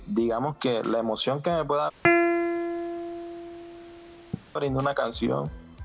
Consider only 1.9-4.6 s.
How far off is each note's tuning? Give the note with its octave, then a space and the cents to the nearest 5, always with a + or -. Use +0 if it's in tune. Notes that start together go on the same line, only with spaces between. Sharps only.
F4 -40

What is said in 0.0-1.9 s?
digamos que la emoción que me pueda